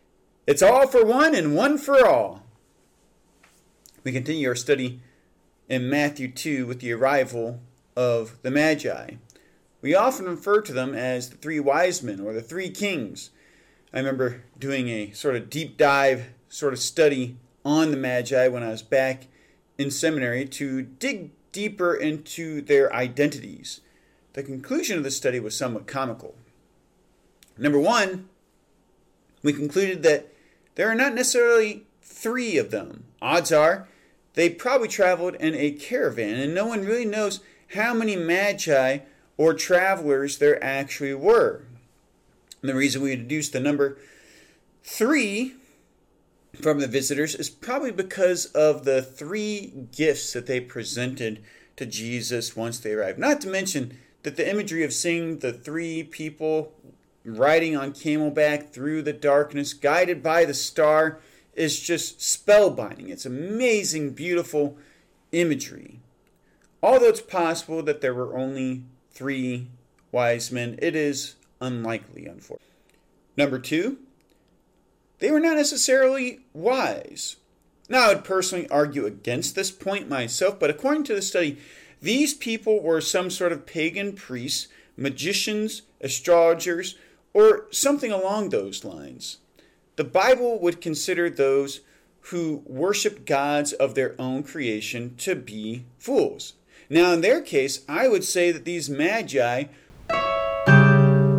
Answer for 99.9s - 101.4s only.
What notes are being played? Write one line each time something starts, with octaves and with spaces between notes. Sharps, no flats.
C#5 E5
C#3 G3 G4 G6 E7